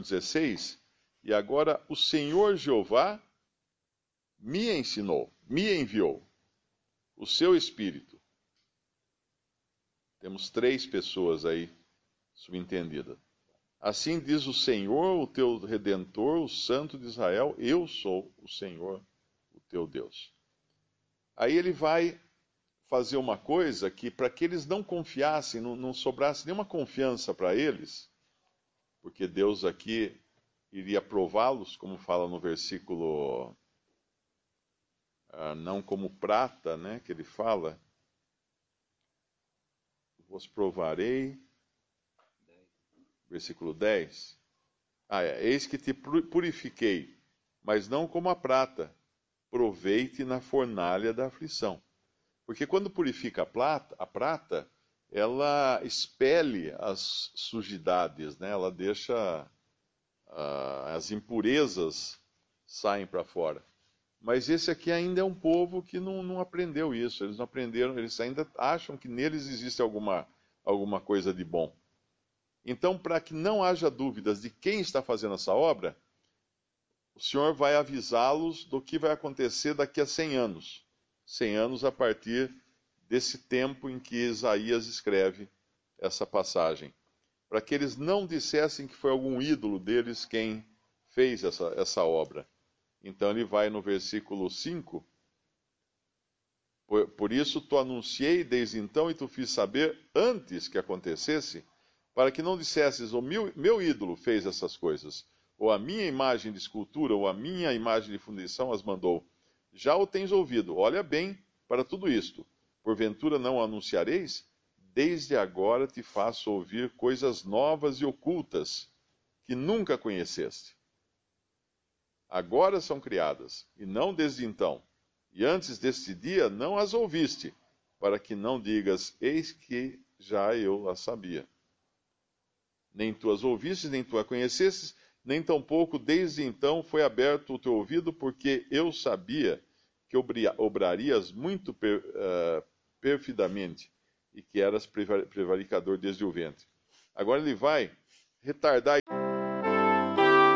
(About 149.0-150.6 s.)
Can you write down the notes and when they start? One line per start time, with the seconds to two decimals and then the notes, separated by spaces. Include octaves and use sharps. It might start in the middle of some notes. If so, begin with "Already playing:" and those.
149.09 C3 G3 C4 E4
149.63 G2 G3 C4 E4 A4
150.17 D3 C4 E4 G4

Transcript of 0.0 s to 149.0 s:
16, e agora o Senhor Jeová me ensinou, me enviou o seu Espírito. Temos três pessoas aí subentendidas. Assim diz o Senhor, o teu redentor, o Santo de Israel: Eu sou o Senhor, o teu Deus. Aí ele vai fazer uma coisa que, para que eles não confiassem, não, não sobrasse nenhuma confiança para eles, porque Deus aqui iria prová-los, como fala no versículo ah, não como prata, né, que ele fala. Vos provarei. Versículo 10. Ah, é, eis que te purifiquei, mas não como a prata. Proveite na fornalha da aflição. Porque quando purifica a prata, a prata ela expele as sujidades, né? ela deixa uh, as impurezas saem para fora. Mas esse aqui ainda é um povo que não, não aprendeu isso. Eles não aprenderam, eles ainda acham que neles existe alguma, alguma coisa de bom. Então, para que não haja dúvidas de quem está fazendo essa obra, o Senhor vai avisá-los do que vai acontecer daqui a 100 anos. 100 anos a partir desse tempo em que Isaías escreve essa passagem, para que eles não dissessem que foi algum ídolo deles quem fez essa, essa obra. Então ele vai no versículo 5. Por, por isso tu anunciei desde então e tu fiz saber antes que acontecesse, para que não dissesses, o meu, meu ídolo fez essas coisas, ou a minha imagem de escultura, ou a minha imagem de fundição as mandou. Já o tens ouvido, olha bem para tudo isto. Porventura não anunciareis? Desde agora te faço ouvir coisas novas e ocultas que nunca conheceste. Agora são criadas, e não desde então. E antes deste dia não as ouviste, para que não digas, eis que já eu as sabia. Nem tu as ouvistes, nem tu a conhecestes, nem tampouco desde então foi aberto o teu ouvido, porque eu sabia que obrarias muito per, uh, perfidamente e que eras prevaricador desde o ventre. Agora ele vai retardar a